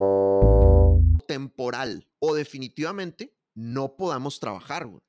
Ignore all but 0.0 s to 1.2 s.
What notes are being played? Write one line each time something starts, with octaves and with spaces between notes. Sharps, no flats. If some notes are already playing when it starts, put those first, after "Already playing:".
G2
A1 A3
E2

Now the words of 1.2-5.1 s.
temporal o definitivamente no podamos trabajar